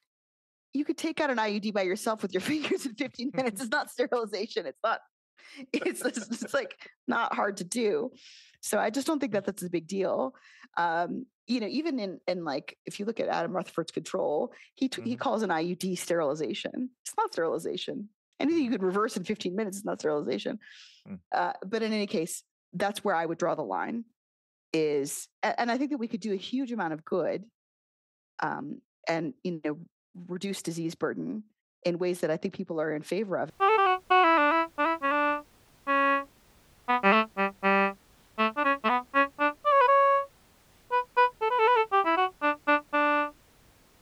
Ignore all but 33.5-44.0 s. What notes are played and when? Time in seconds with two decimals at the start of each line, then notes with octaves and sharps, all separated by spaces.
33.60 G4
33.69 A4
33.77 G4
33.86 F#4
34.10 F#4
34.24 E4
34.38 D4
34.51 E4
34.78 D4
34.86 E4
35.02 C#4
35.11 D4
35.87 C#4
36.89 B3
37.03 G3
37.13 A3
37.38 G3
37.63 G3
38.39 A3
38.57 D4
38.65 C#4
38.84 A3
38.89 B3
39.15 C#4
39.40 D4
39.65 D5
39.72 C#5
39.81 B4
39.88 C#5
40.92 B4
41.17 B4
41.41 A4
41.51 B4
41.59 A4
41.67 B4
41.76 A4
41.92 G4
42.05 E4
42.17 F#4
42.43 D4
42.68 D4
42.93 D4